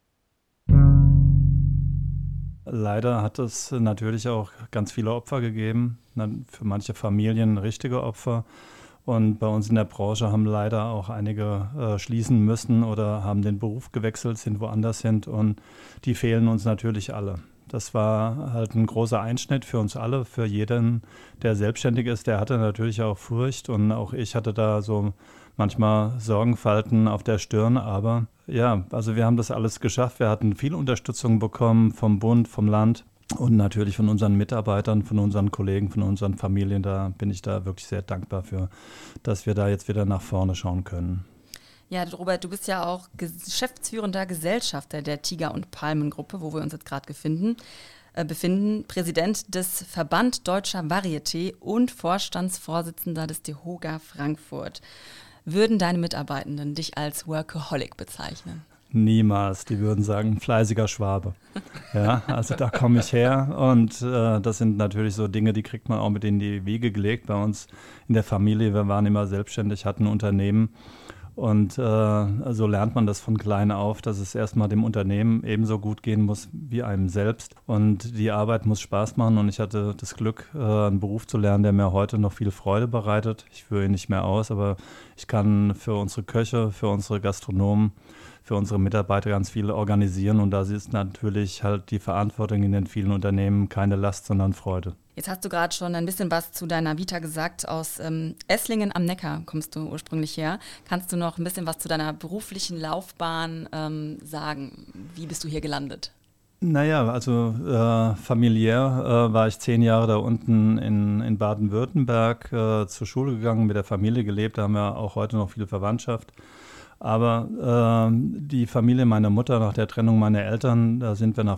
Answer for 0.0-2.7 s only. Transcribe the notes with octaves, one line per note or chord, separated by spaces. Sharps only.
F#1 E2 C#3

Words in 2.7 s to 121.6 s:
Leider hat es natürlich auch ganz viele Opfer gegeben, für manche Familien richtige Opfer. Und bei uns in der Branche haben leider auch einige äh, schließen müssen oder haben den Beruf gewechselt, sind woanders sind und die fehlen uns natürlich alle. Das war halt ein großer Einschnitt für uns alle, für jeden, der selbstständig ist. Der hatte natürlich auch Furcht und auch ich hatte da so manchmal Sorgenfalten auf der Stirn. Aber ja, also wir haben das alles geschafft. Wir hatten viel Unterstützung bekommen vom Bund, vom Land und natürlich von unseren Mitarbeitern, von unseren Kollegen, von unseren Familien. Da bin ich da wirklich sehr dankbar für, dass wir da jetzt wieder nach vorne schauen können. Ja, Robert, du bist ja auch geschäftsführender Gesellschafter der Tiger- und Palmengruppe, wo wir uns jetzt gerade befinden, äh, befinden, Präsident des Verband Deutscher Varieté und Vorstandsvorsitzender des DEHOGA Frankfurt. Würden deine Mitarbeitenden dich als Workaholic bezeichnen? Niemals. Die würden sagen, fleißiger Schwabe. Ja, also da komme ich her und äh, das sind natürlich so Dinge, die kriegt man auch mit in die Wiege gelegt. Bei uns in der Familie, wir waren immer selbstständig, hatten ein Unternehmen und äh, so lernt man das von klein auf, dass es erstmal dem Unternehmen ebenso gut gehen muss wie einem selbst. Und die Arbeit muss Spaß machen. Und ich hatte das Glück, äh, einen Beruf zu lernen, der mir heute noch viel Freude bereitet. Ich führe ihn nicht mehr aus, aber ich kann für unsere Köche, für unsere Gastronomen, für unsere Mitarbeiter ganz viel organisieren. Und da ist natürlich halt die Verantwortung in den vielen Unternehmen keine Last, sondern Freude. Jetzt hast du gerade schon ein bisschen was zu deiner Vita gesagt. Aus ähm, Esslingen am Neckar kommst du ursprünglich her. Kannst du noch ein bisschen was zu deiner beruflichen Laufbahn ähm, sagen? Wie bist du hier gelandet? Naja, also äh, familiär äh, war ich zehn Jahre da unten in, in Baden-Württemberg äh, zur Schule gegangen, mit der Familie gelebt. Da haben wir auch heute noch viel Verwandtschaft. Aber äh, die Familie meiner Mutter nach der Trennung meiner Eltern, da sind wir nach